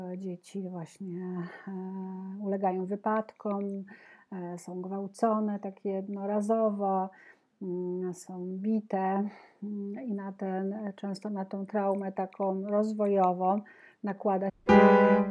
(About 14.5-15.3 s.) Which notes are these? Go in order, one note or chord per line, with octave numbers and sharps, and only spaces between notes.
G3 G#3 G4 G#4 B4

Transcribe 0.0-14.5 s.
dzieci właśnie ulegają wypadkom, E, są gwałcone tak jednorazowo, mm, są bite mm, i na ten, często na tą traumę taką rozwojową nakłada